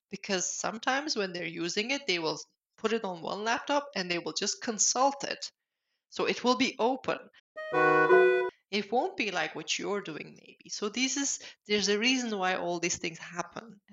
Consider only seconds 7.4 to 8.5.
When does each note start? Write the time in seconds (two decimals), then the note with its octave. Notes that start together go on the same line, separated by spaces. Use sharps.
7.57 D#5
7.73 D#3 F#4 B4
8.09 F#4 A4 B4 F5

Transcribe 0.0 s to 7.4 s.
Because sometimes when they're using it, they will put it on one laptop and they will just consult it. So it will be open.